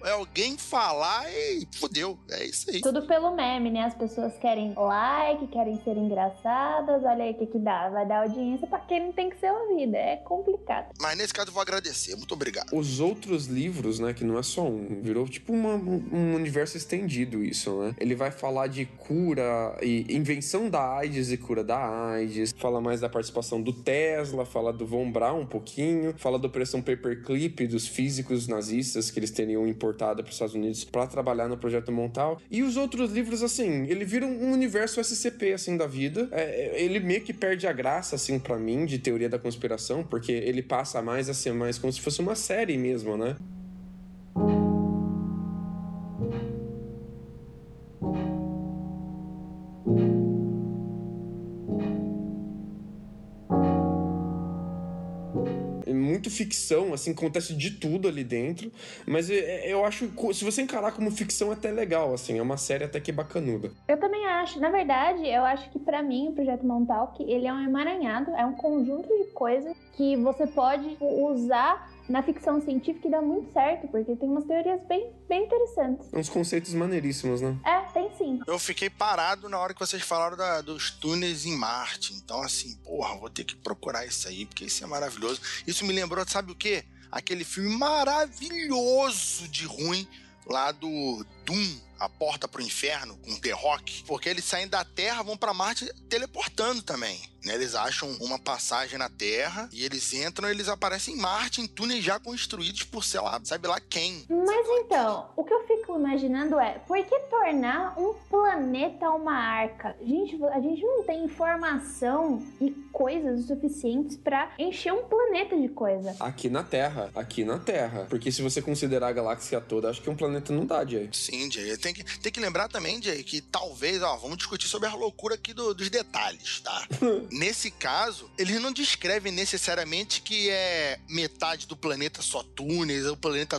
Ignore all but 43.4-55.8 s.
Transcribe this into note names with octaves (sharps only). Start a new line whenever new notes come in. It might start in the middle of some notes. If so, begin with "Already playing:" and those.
Already playing: F#3
F2 D#3 G#3
C#2 B2 A#3
D#2 D#3 F#3
A#2 F3 G#3
F#2 D#3 G#3
F2 D#3 A#3 C#4 F#4
C#3 F#3 B3 F#4 A#4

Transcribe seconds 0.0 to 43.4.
É alguém falar e fudeu. É isso aí. Tudo pelo meme, né? As pessoas querem like, querem ser engraçadas. Olha aí o que que dá. Vai dar audiência pra quem não tem que ser ouvido. É complicado. Mas nesse caso eu vou agradecer. Muito obrigado. Os outros livros, né, que não é só um, virou tipo uma- um universo estendido isso, né? Ele vai falar de cura e invenção da AIDS e cura da AIDS, fala mais da participação do Tesla, fala do Von Braun um pouquinho, fala da Operação Paperclip, dos físicos nazistas que eles teriam importado para os Estados Unidos para trabalhar no projeto Montal. E os outros livros, assim, ele vira um universo SCP, assim, da vida. É, é, ele meio que perde a graça, assim, para mim, de teoria da conspiração, porque ele passa mais a ser mais como se fosse uma série mesmo, né?